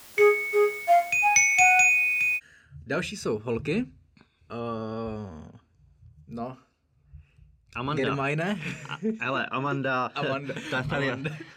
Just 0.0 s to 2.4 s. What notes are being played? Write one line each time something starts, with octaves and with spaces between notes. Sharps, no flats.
G#4 C#7
G#4
F5
D#7
G#5
C#7
F#5 D#7
D#7
D#7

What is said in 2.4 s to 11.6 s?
Další jsou holky. Uh, no, Amanda. Germajne? Ale Amanda. Amanda. Ta tady, Amanda.